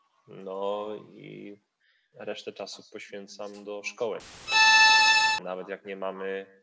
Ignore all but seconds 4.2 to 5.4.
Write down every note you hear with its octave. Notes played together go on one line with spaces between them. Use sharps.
A5 E6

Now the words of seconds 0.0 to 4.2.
No i resztę czasu poświęcam do szkoły.